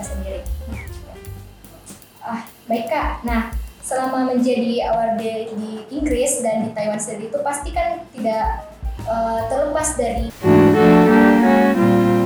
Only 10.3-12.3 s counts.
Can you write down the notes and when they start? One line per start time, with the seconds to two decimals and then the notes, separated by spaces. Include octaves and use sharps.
10.43 G#2 E3 A3 D4 F#4
10.77 F3 A3 D4 F#4 A4
11.10 G3 A#3 D4 G4
11.44 G#3 C#4 F#4
11.77 A#2 G3 C4 F4